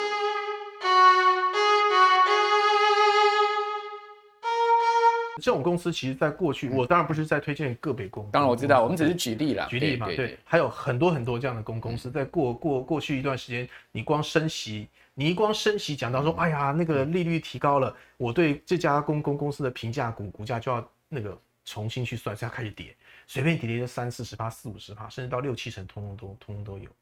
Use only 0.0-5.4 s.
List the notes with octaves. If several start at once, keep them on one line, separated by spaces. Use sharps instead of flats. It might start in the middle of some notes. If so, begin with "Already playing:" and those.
Already playing: G#4
F#4
G#4
F#4
G#4
A#4
A#4